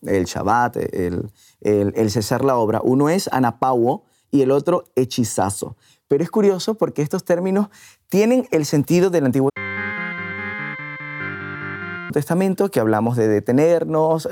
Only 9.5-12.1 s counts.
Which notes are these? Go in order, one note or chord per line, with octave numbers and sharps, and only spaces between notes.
G2 C5
G#3
F3
G2
G#3
D3
D3
D3
G2 F4
D3
G2
F3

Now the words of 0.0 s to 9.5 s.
el Shabbat, el, el, cesar la obra. Uno es anapauo y el otro hechizazo. Pero es curioso porque estos términos tienen el sentido del Antiguo